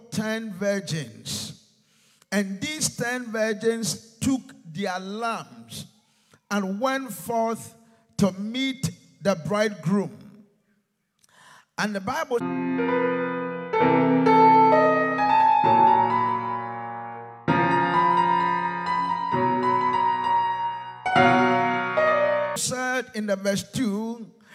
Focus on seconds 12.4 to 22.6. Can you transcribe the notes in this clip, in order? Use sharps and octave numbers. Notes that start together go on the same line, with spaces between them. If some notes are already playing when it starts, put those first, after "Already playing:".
Already playing: C3 F3
A#4
B4
A4
C3 E3 A#4
A4
D#5
G#5
A5
G#5
A#2 F#3 A5
A#5
B5
C#3 F3 A#5
A#5
B5
A#5
B5
A#5
B5
A#5
B2 F#3 A#5
B5
B5
A#5
A#5
F#5
B2 F#3 F5
D#5
D5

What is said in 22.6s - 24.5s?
said in the verse 2